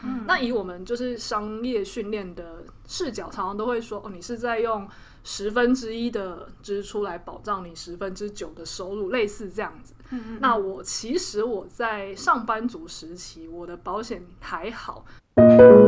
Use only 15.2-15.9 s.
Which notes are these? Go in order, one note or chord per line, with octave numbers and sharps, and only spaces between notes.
A#2 D#5
B4
G#3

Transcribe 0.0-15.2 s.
嗯。那以我们就是商业训练的视角，常常都会说：“哦，你是在用十分之一的支出来保障你十分之九的收入，类似这样子。”嗯嗯。那我其实我在上班族时期，我的保险还好。